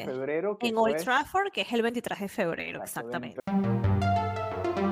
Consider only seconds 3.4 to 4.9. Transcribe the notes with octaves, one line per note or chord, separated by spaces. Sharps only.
G3
A#2
G2
F5
A4
E5
F#2
F4
G3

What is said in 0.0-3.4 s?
de febrero. en Old Trafford, que es el 23 de febrero, exactamente.